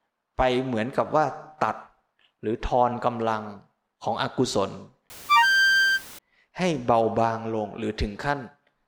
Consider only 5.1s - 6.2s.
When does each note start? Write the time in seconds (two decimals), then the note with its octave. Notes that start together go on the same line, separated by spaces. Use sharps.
5.30 D6
5.36 A#5
5.42 G6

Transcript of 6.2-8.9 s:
ให้เบาบางลงหรือถึงขั้น